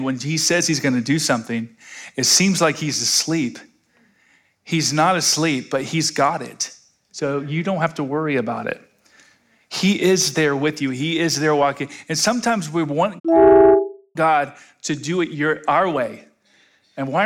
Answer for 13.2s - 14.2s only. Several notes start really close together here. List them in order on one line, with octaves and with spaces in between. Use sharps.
E4 E5 G#5 G4 G#4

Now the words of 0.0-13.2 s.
when he says he's going to do something, it seems like he's asleep. He's not asleep, but he's got it. So you don't have to worry about it. He is there with you. He is there walking. And sometimes we want